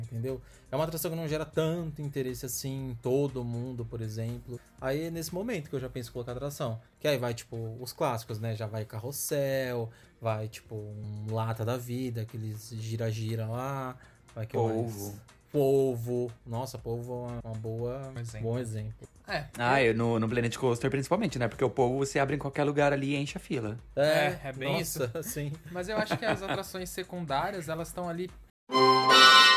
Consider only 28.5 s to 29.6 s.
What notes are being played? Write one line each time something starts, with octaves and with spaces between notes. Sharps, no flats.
C3 C6
C6 D6 E6 F#6 A#6 B6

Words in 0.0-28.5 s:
entendeu? É uma atração que não gera tanto interesse assim em todo mundo, por exemplo. Aí é nesse momento que eu já penso em colocar atração. Que aí vai, tipo, os clássicos, né? Já vai carrossel, vai, tipo, um lata da vida, aqueles gira-gira lá. Vai que Polvo. mais? Polvo. Nossa, polvo é uma boa, Um exemplo. bom exemplo. É. Ah, eu, no, no Planet Coaster principalmente, né? Porque o povo você abre em qualquer lugar ali e enche a fila. É, é bem nossa, sim. Mas eu acho que as atrações secundárias, elas estão ali